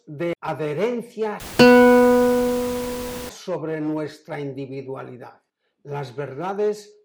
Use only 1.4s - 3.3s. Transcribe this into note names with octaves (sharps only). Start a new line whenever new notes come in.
B3